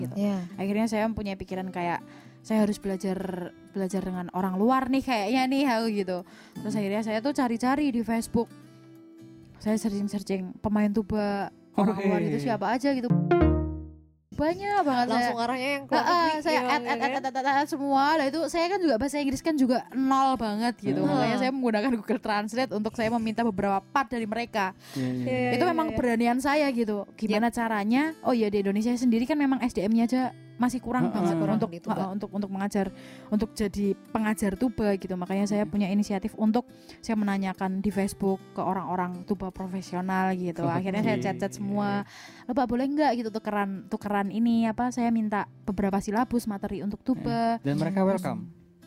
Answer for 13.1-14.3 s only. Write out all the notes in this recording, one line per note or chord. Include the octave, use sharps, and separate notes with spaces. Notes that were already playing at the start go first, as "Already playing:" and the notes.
Already playing: D3 F3
F4
D#2 D#4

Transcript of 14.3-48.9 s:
Banyak banget. Saya langsung arahnya yang keluar negeri, saya ya, add, ya add, add, add, semua. Lah itu saya kan juga bahasa Inggris kan juga nol banget gitu. Hmm. makanya saya menggunakan Google Translate untuk saya meminta beberapa part dari mereka. Iya, iya. Iya, itu memang keberanian saya gitu. Gimana caranya? Oh iya di Indonesia sendiri kan memang SDM-nya aja masih kurang banget kurang. untuk tuba. heeh, untuk untuk mengajar untuk jadi pengajar tuba gitu. Makanya saya punya inisiatif untuk saya menanyakan di Facebook ke orang-orang tuba profesional gitu. Akhirnya saya chat-chat semua. Lo pak boleh nggak gitu tukeran tukeran ini apa saya minta beberapa silabus materi untuk tuba. Dan mereka welcome.